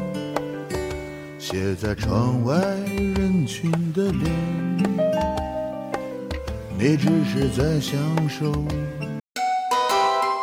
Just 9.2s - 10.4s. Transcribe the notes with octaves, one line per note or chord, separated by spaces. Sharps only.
F#5
B4 D#5
G4 B4 C5 E5
C6